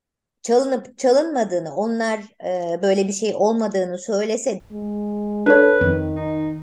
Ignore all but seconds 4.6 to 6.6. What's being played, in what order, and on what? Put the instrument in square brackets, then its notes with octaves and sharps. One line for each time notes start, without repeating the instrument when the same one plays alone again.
[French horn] G#3
[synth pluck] D4 C#5 [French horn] A4 [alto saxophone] B4
[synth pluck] F2 [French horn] D#3
[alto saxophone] D#4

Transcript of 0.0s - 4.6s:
çalınıp çalınmadığını, onlar e, böyle bir şey olmadığını söylese